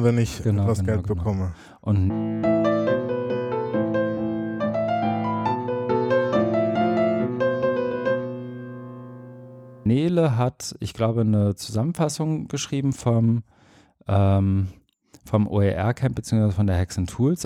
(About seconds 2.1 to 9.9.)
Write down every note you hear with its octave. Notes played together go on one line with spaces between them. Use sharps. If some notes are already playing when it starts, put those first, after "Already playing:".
Already playing: A2 E3
A2 E3 E5
D5
B2 C5
B4
B2 B4
A4
A2 E3 C5
C5
A2 E3
A2 E3 D5
E5
F5
A2 E3 G5
B5
B2 A5
B4
B2 A4
C5
A2 F3 D5
E5
A2 F5
F3
E5
B2
C5
B2 C5
B4
B4
B2 C5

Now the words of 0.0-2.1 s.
wenn ich Genau, etwas genau, Geld genau. bekomme. Und